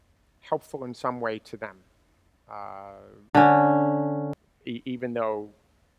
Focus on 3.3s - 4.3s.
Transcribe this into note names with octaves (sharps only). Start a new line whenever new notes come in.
D3 C#4